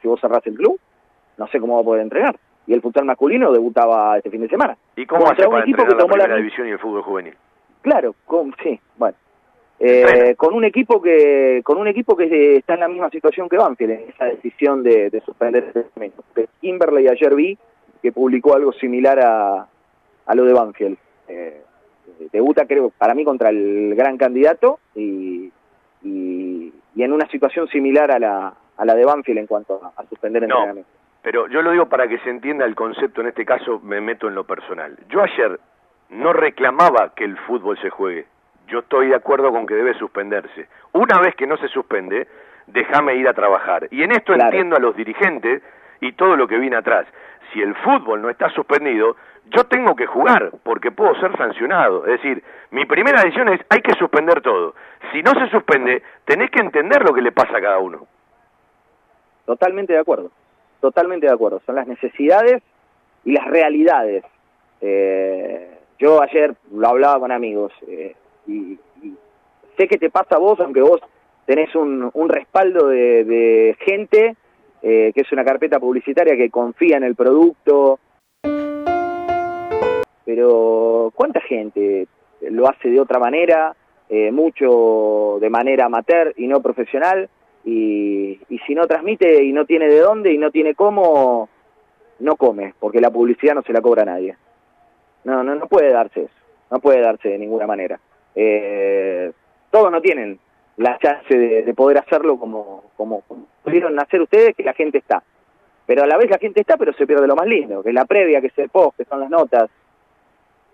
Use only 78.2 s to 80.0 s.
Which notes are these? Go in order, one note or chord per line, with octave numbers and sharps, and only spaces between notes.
D4
F4
F4
A4
B4